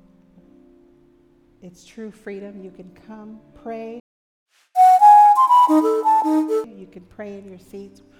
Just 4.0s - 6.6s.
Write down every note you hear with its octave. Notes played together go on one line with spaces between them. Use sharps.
F#5
G#5
C6
B5
D#4
A4
A5
D#4
A4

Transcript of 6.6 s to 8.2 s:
You can pray in your seats,